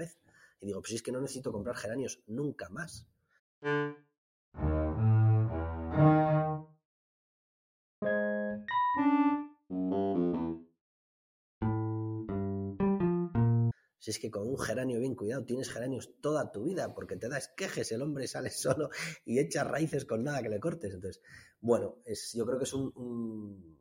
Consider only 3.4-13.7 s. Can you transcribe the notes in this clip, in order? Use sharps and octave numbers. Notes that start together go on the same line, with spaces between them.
D3
D#2
A2
E2
D#3
G#3 C5 G#6
B5 A#6
C#4 D4
F#2
G2
F2
E2
A2
G2
G3
F3
A#2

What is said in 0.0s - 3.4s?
vez. Y digo, pues es que no necesito comprar geranios nunca más.